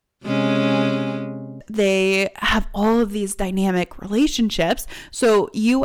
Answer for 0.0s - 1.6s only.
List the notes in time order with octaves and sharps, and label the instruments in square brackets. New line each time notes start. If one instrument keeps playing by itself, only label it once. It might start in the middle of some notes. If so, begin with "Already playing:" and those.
[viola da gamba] C3 G#3 C#4